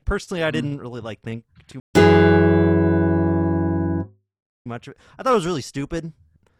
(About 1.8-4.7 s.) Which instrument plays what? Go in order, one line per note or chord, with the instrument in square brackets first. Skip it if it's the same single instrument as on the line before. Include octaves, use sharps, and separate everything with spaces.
[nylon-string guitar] F#2 E3 G#4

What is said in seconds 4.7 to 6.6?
much of it. I thought it was really stupid.